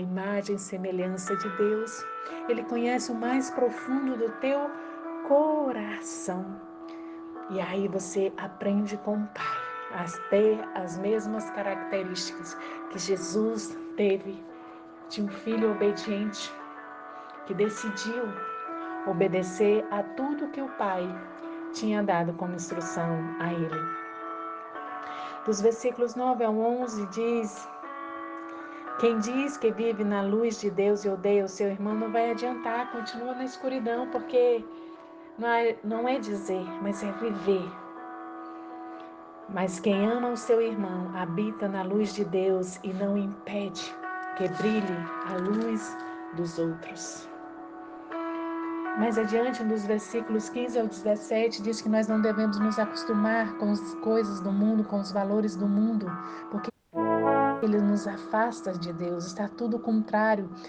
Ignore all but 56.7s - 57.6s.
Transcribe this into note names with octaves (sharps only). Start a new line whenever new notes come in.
A2 E3 E4
C#4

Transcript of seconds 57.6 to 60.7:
ele nos afasta de Deus. Está tudo contrário